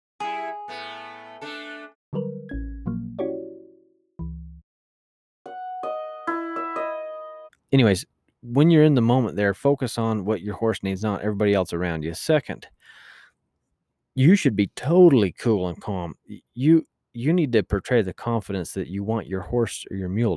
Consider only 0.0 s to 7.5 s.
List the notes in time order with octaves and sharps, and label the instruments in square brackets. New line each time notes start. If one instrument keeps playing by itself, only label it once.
[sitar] G3 E4 [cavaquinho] G#4
[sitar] A2 A3 B3
A3 D4 A4
[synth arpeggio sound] D3 F#3 G3 A#4 B4
A1 C#4 G#6
A#2 F3 F#3 A#3
C#4 E4 F#4 G4 C#5 D5
C#2 E3
[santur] F#5
D#5
E4
E5
D#5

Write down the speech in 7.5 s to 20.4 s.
anyways, when you're in the moment there, focus on what your horse needs, not everybody else around you. Second, you should be totally cool and calm. You you need to portray the confidence that you want your horse or your mule